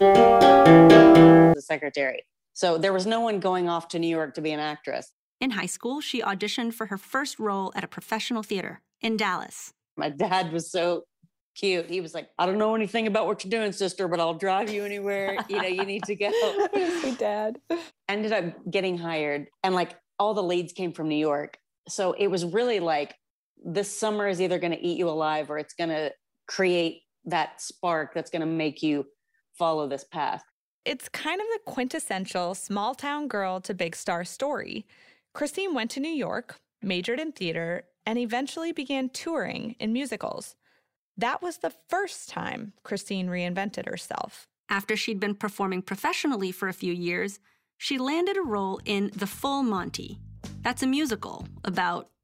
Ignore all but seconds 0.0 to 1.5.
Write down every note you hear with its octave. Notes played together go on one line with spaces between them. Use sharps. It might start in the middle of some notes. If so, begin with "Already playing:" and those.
Already playing: G3
A#3
C#4 G4
E3
G3 A#3 E4
E3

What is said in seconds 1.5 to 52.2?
a secretary. So there was no one going off to New York to be an actress. In high school, she auditioned for her first role at a professional theater in Dallas. My dad was so cute. He was like, I don't know anything about what you're doing, sister, but I'll drive you anywhere you know you need to go. Sweet dad. Ended up getting hired, and like all the leads came from New York. So it was really like this summer is either going to eat you alive or it's going to create that spark that's going to make you follow this path. It's kind of the quintessential small town girl to big star story. Christine went to New York, majored in theater, and eventually began touring in musicals. That was the first time Christine reinvented herself. After she'd been performing professionally for a few years, she landed a role in The Full Monty. That's a musical about